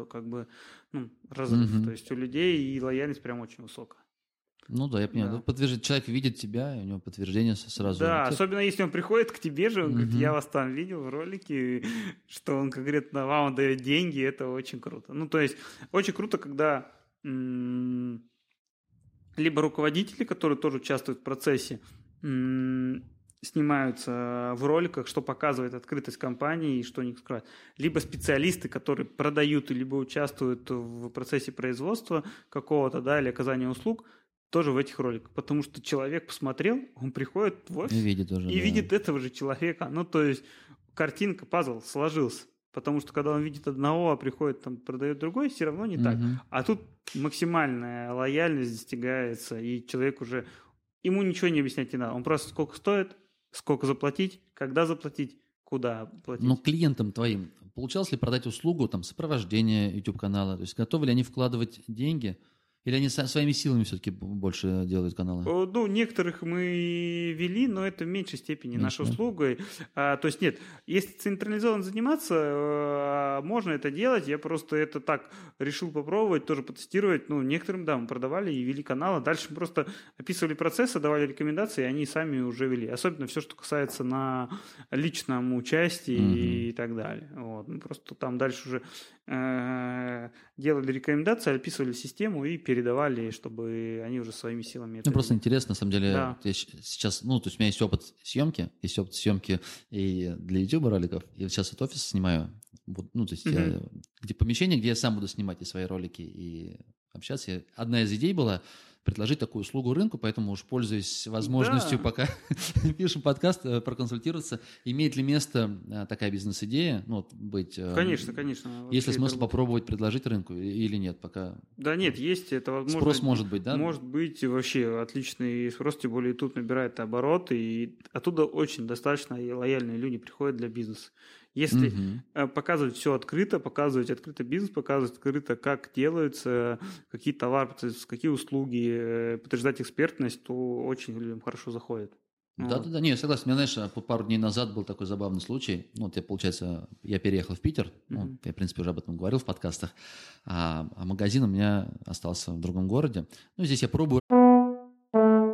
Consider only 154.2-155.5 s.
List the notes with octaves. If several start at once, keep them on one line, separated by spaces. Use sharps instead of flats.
B3
A3